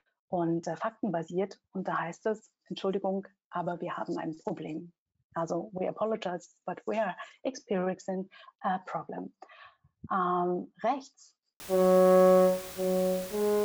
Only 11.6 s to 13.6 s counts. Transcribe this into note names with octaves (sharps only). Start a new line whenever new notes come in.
F#3
F#3
G#3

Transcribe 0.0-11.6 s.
und äh, faktenbasiert. Und da heißt es, Entschuldigung, aber wir haben ein Problem. Also we apologize, but we are experiencing a problem. Ähm, rechts